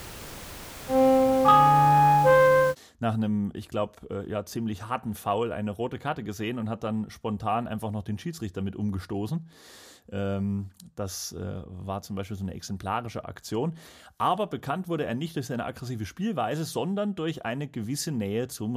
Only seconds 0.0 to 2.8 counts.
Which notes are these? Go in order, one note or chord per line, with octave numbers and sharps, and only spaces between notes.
C4
D3 G#5 D6 D#6
C5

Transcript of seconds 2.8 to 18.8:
nach einem, ich glaube, äh, ja, ziemlich harten Foul eine rote Karte gesehen und hat dann spontan einfach noch den Schiedsrichter mit umgestoßen. Ähm, das äh, war zum Beispiel so eine exemplarische Aktion. Aber bekannt wurde er nicht durch seine aggressive Spielweise, sondern durch eine gewisse Nähe zum